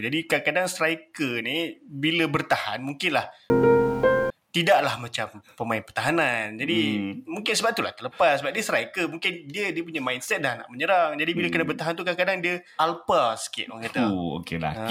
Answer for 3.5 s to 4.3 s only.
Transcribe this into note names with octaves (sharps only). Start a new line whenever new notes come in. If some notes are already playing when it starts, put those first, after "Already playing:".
Already playing: C3 F3 G#3 C4 A#4
A#4
C5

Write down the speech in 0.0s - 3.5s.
Jadi kadang-kadang striker ni bila bertahan mungkinlah